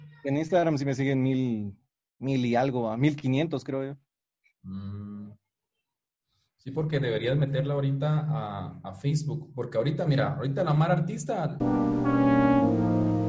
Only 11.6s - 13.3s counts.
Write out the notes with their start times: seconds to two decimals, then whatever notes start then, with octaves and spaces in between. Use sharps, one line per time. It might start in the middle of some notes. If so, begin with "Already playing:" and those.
Already playing: B2 G3 A#3 D4
12.04 C#4
12.59 A2 F3 A#3 D#4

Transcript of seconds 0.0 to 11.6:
En Instagram sí me siguen mil, mil y algo, ¿va? 1500, creo yo. Mm. Sí, porque deberías meterla ahorita a, a Facebook, porque ahorita, mira, ahorita la Mara Artista